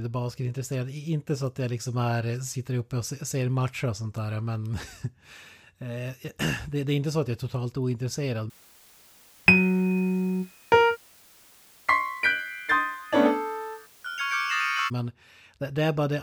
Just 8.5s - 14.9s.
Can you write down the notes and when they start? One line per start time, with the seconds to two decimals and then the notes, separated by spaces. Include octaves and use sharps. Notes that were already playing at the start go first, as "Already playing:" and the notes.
9.48 F#3 D#7
10.72 A#4
11.89 C6 C#6 B6 C7
12.23 F#6 G6 B6 D7
12.69 C6 D#6 G6 A6 C7
13.12 A3 B3 C#4 D4
13.26 A4
14.04 F6 F#6
14.18 C#6 F6 G#6 C#7 F7
14.31 D6 F6 G6 C#7 D7
14.49 D#6 A6 A#6 C7 E7 F#7
14.60 D#7
14.76 C#6 E6 F6 G6 C#7 F#7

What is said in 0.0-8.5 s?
lite basketintresserad. Inte så att jag liksom är, sitter uppe och se- ser matcher och sånt där. Men eh, det, det är inte så att jag är totalt ointresserad.